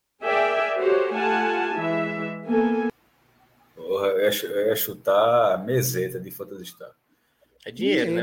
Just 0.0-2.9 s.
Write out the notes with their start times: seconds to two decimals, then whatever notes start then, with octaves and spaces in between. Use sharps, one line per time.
0.22 G#4 A#4 D5 E5 G5 G#5
0.78 F#4 G4 A4 C5 C#5
1.15 A3 F4 G4 F#5 G#5 A5
1.75 E3 G#3 E5
2.47 A#3 B3 A4 G#5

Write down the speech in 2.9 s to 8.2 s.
Porra, eu ia, eu ia chutar a meseta de Fantasy Star. É dinheiro, né?